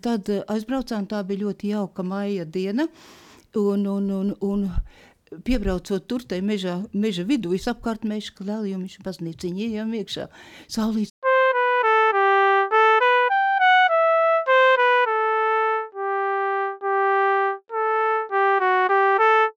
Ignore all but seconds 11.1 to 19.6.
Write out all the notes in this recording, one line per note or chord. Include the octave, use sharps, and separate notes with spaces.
C5
B4
A4
G4
A4
B4
G5
F#5
E5
C5
B4
A4
G4
G4
A4
G4
F#4
G4
A4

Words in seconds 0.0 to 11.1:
tad eh, aizbraucām, tā bija ļoti jauka maija diena, un, un, un, un Piebraucot tur, tai mežā, meža vidū, visapkārt meža klēlījums, baznīciņa ejam iekšā. Saulīt